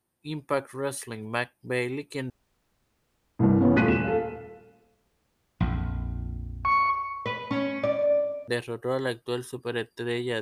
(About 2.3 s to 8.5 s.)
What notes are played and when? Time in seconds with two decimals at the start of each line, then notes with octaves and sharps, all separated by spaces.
3.39 C2 G2
3.60 C#3 E3 B3 C#4
3.76 D#1 A3 F4 F#6 B6 D#7
3.88 D#1 E7
4.04 A4 F5
5.60 A#1 F2
6.65 C#6
7.26 B4
7.51 C#4
7.83 D5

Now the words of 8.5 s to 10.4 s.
derrotó a la actual superestrella